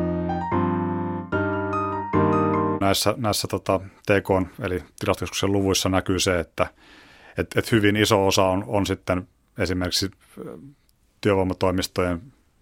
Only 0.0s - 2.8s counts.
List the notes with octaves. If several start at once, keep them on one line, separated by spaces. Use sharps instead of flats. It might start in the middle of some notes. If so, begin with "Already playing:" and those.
Already playing: F2 F3 D#4
G5
A#5
G2 F3 C4 C6
G2 G3 D#4 F6
F6
D#6
A#5
G2 D#3 G3 A#3 D#4 C6
D#6
C6